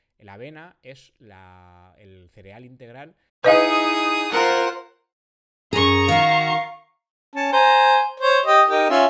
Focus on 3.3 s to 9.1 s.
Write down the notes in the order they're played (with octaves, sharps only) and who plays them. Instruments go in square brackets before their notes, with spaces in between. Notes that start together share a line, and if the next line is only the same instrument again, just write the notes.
[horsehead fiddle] D#4 E4 [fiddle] G#4 D#6 [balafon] B4 D#5 F5
[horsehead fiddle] F4 A#4 [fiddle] C5 F#5
[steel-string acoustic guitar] F#2 G#4 [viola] A#5 C#6
[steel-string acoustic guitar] D#3 F#4 [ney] F5
[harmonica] C#4 A5
C5 G#5 A#5
C5 C#5
G4 D#5
D#4 G4 A#4
C#4 F4 E5